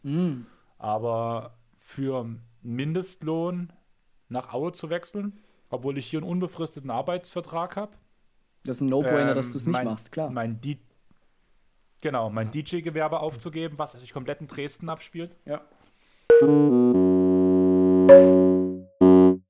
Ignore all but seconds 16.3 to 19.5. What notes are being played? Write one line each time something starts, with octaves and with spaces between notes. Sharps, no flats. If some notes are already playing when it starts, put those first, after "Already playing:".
Already playing: A#4
C#3
D3
B2
F#2
C#5
F#2